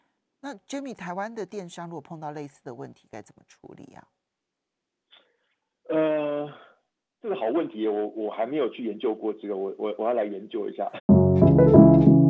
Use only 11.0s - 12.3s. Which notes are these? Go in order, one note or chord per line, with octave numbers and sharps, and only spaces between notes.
F#2 C#3 F#3
C#2 C#3 E3 E4
B4
A4
C#2 C#3 E3 E4
C#3 E3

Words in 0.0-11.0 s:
那 Jimmy，台湾的电商如果碰到类似的问题，该怎么处理啊？呃。这个好问题，我我还没有去研究过这个，我我我要来研究一下。